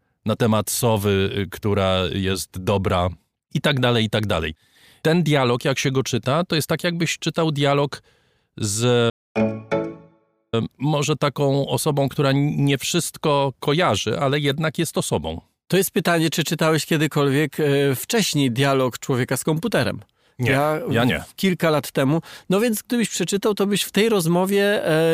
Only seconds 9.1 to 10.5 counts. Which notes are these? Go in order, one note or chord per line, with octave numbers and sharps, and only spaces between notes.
A2 A3 C#4
E3 C#4 A4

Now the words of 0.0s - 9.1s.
na temat sowy, y, która jest dobra i tak dalej, i tak dalej. Ten dialog, jak się go czyta, to jest tak, jakbyś czytał dialog z